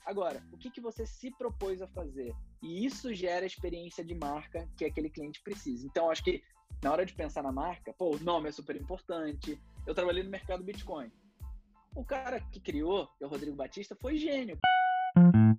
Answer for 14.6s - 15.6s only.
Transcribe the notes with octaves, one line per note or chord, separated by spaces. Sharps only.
F#5
F3
A2